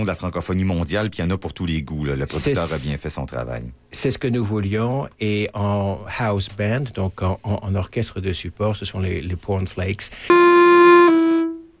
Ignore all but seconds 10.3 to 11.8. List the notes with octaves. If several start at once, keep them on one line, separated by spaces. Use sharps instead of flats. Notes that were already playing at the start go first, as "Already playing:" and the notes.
Already playing: F4
E4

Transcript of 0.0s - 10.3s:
de la francophonie mondiale, puis il y en a pour tous les goûts. là. Le producteur a bien fait son travail. C'est ce que nous voulions. Et en house band, donc en, en- en orchestre de support, ce sont les, les Pornflakes